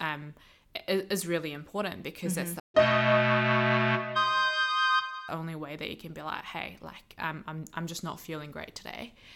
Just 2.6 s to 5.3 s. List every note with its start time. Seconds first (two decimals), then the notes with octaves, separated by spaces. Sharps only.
2.76 B2 A3 D#5
4.15 C6 D#6 G6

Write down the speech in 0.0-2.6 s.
um is really important because that's Mm-hmm.